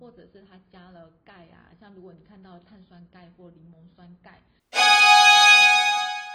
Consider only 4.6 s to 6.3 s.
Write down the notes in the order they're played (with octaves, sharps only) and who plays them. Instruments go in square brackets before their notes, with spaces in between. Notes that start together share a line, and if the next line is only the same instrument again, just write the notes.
[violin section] F#5 G#5 D#6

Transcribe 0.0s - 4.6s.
或者是它加了钙啊，像如果你看到碳酸钙或柠檬酸钙，